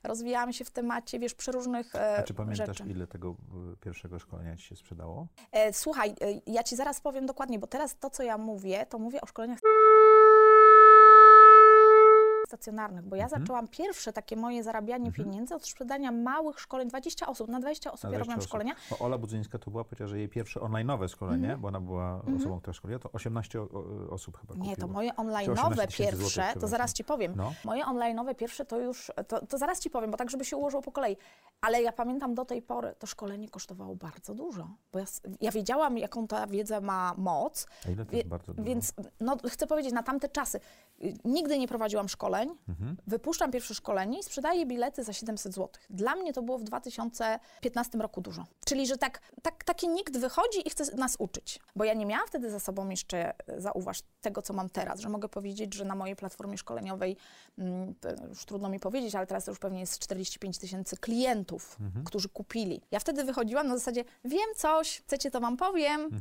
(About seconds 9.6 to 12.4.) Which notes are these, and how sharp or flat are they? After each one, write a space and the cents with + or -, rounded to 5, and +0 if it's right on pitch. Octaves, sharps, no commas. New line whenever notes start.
A4 -20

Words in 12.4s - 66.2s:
stacjonarnych, bo ja mhm. zaczęłam pierwsze takie moje zarabianie mhm. pieniędzy od sprzedania małych szkoleń, 20 osób, na 20 osób 20 ja robiłam szkolenia. Bo Ola Budzyńska to była, powiedziała, że jej pierwsze online'owe szkolenie, mhm. bo ona była mhm. osobą, która szkoliła, to 18 osób chyba kupiło. Nie, to moje online'owe pierwsze, to zaraz ci powiem. No. Moje online'owe pierwsze to już, to, to zaraz ci powiem, bo tak, żeby się ułożyło po kolei. Ale ja pamiętam do tej pory, to szkolenie kosztowało bardzo dużo, bo ja, ja wiedziałam, jaką ta wiedza ma moc. A ile to jest bardzo dużo? Więc, no, chcę powiedzieć, na tamte czasy y, nigdy nie prowadziłam szkoleń, mhm. wypuszczam pierwsze szkolenie i sprzedaję bilety za 700 zł. Dla mnie to było w 2015 roku dużo. Czyli, że tak, tak, taki nikt wychodzi i chce nas uczyć. Bo ja nie miałam wtedy za sobą jeszcze, e, zauważ, tego, co mam teraz, że mogę powiedzieć, że na mojej platformie szkoleniowej, mm, już trudno mi powiedzieć, ale teraz już pewnie jest 45 tysięcy klientów, mhm. którzy kupili. Ja wtedy wychodziłam na zasadzie, wiem coś, chcecie, to wam powiem, mhm.